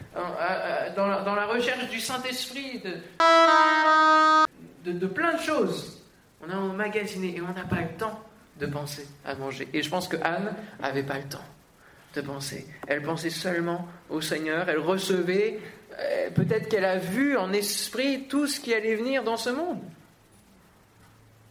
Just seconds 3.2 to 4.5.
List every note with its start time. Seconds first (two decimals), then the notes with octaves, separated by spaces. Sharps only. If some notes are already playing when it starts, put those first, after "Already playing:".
Already playing: E4
3.47 D#4
3.84 D#4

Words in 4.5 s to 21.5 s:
de, de, plein de choses. On a emmagasiné et on n'a pas le temps de penser à manger. Et je pense que Anne n'avait pas le temps de penser. Elle pensait seulement au Seigneur, elle recevait, euh, peut-être qu'elle a vu en esprit tout ce qui allait venir dans ce monde.